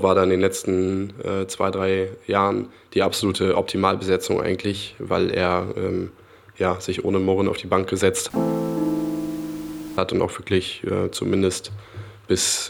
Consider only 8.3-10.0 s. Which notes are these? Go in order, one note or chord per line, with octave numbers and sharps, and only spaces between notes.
E3 A3 C4
D#4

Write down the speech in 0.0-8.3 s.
war dann in den letzten äh, zwei, drei Jahren die absolute Optimalbesetzung eigentlich, weil er ähm, ja, sich ohne Murren auf die Bank gesetzt